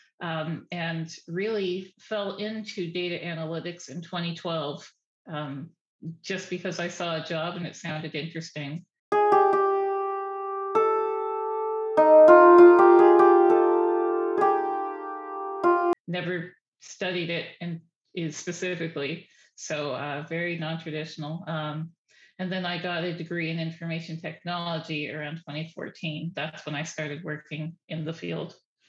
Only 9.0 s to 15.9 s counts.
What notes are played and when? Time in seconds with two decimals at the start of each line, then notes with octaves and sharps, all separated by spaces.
9.12 G#4
9.32 G4
9.53 G4
10.75 A4
11.97 D#4
12.28 F4
12.58 F4
12.79 G4
12.99 G#4
13.19 G4
13.50 A4
14.38 G4 G#4
15.64 F4